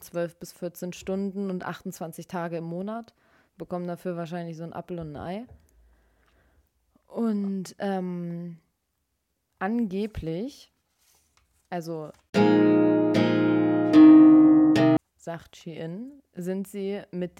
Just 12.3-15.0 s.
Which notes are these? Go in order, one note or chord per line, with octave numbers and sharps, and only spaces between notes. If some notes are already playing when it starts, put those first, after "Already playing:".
A#2 F3 G#3 D#4
A#2 F3 G#3 D#4
D2 C3 D#3
C3 D#3